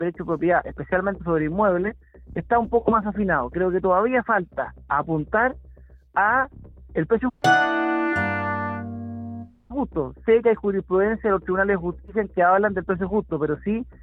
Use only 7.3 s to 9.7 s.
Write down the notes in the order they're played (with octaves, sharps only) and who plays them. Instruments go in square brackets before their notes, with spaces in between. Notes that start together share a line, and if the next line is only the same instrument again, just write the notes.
[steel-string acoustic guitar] A#3 E4 D#5 [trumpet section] D4 [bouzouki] F#5
[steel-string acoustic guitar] G2 A#3 F5